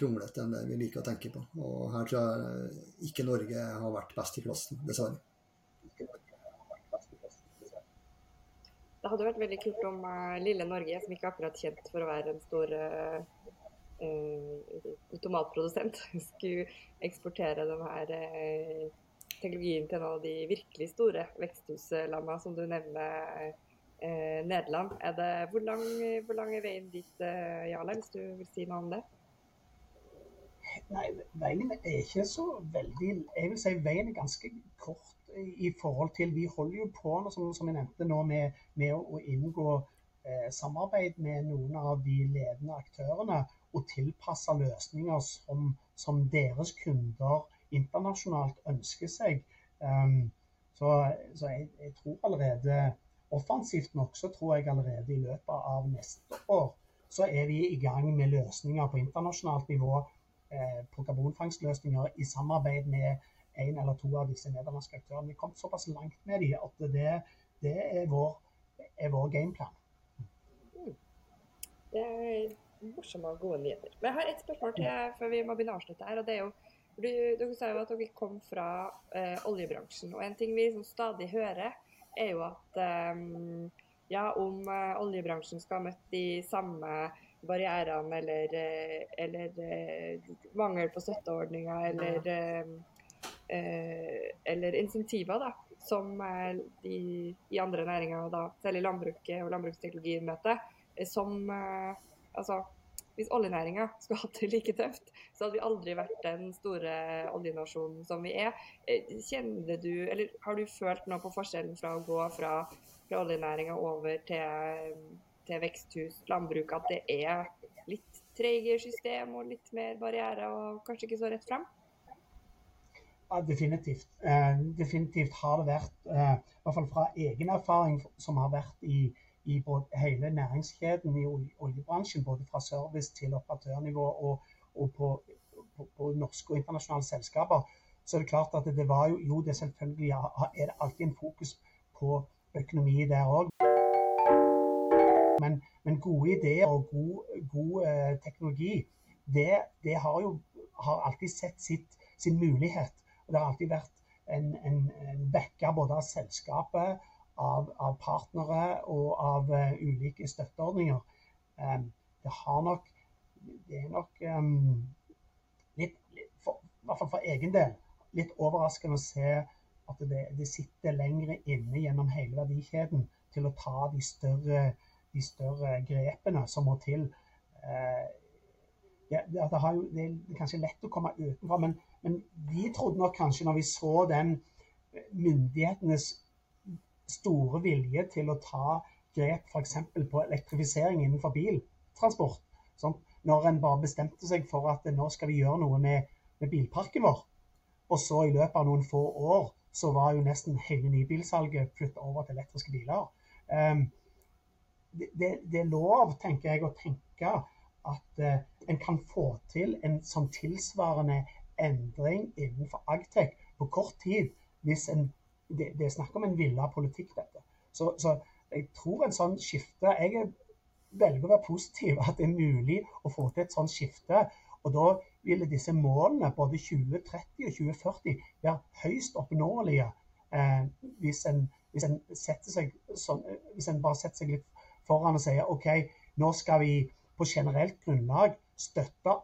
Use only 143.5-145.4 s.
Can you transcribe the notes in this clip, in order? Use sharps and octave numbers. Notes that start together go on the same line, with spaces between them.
F#4 A#4 D5 F#5
G5
G5
A5
D4 F#4 A#4 D5 G#5
E4 G4 A#4 D5 G#5
G5
F#5
E5